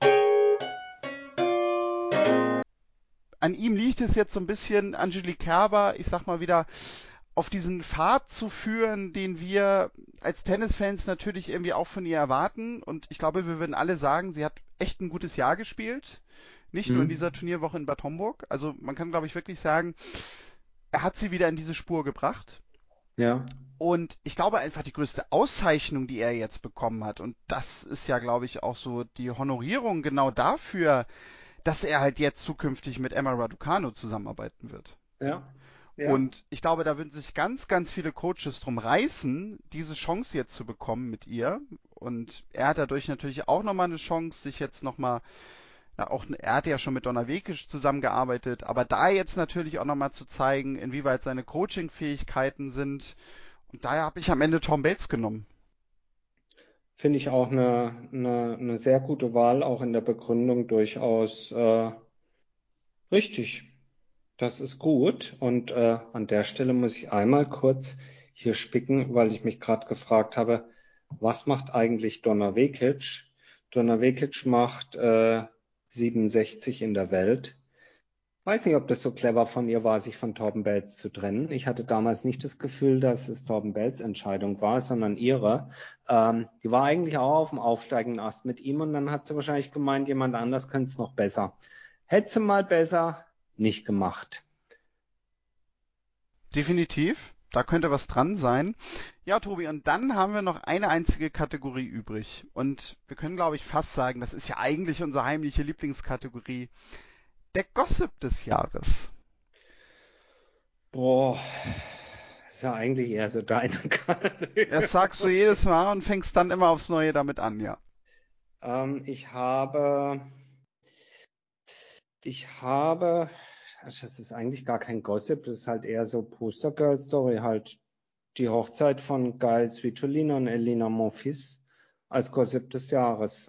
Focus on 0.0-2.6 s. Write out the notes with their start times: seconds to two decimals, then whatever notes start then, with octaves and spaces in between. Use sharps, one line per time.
0.02 G#4 A#4 C#5 G5
0.60 F#5
1.03 C#4
1.38 F4 D5
2.12 G3 D#4 E4 F#4
2.24 A#2 G#3 C4